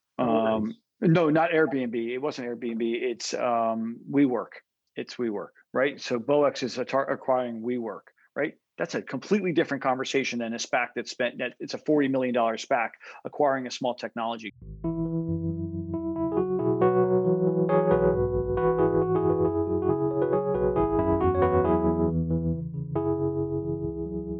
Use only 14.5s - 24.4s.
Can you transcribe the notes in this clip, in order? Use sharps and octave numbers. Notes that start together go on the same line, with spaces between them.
G#1
E3 E4
E3
F#2
F#3
F#3
E2 E4
C#3 E4
G#4
F#3 F#4
B2 E4 G#4
F#3 F#4 B4
F#3
E3
E3
F#3 G#4 C#5
B1 F#4 B4
G#2
G#1
E3 F#4 B4
G#2 E4 G#4
E3 F#4
E4 G#4
F#2
F#4 B4
F#2 E4 G#4
F#3 F#4
F#4
C#3 E4 G#4
C#3 G#4 C#5
F#4 B4
F#3 G#4 C#5
B1 F#4 B4
G#1 E4 G#4
F#2 E4
E2 F#4
C#5
E2 F#4 B4
F#3 E4 G#4
E2
E3
E3
C#3
C#3
F#2 E4 G#4
C#3
G#1
E3
C#2
F#3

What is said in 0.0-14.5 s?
Um, no, not Airbnb. It wasn't Airbnb. It's um, WeWork. It's WeWork, right? So BowX is tar- acquiring WeWork, right? That's a completely different conversation than a SPAC that spent that it's a forty million dollar SPAC acquiring a small technology